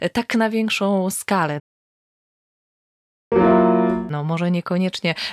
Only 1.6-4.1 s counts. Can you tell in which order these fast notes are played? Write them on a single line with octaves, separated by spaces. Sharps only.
A#3 F#3 F4 E4